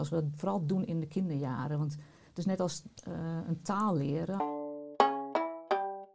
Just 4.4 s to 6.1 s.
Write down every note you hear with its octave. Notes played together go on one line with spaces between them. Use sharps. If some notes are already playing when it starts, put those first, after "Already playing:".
Already playing: D3 D4
C#3 C#4
E3 E4
G3 G4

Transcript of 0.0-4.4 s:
Als we dat vooral doen in de kinderjaren. Want is net als eh, een taal leren.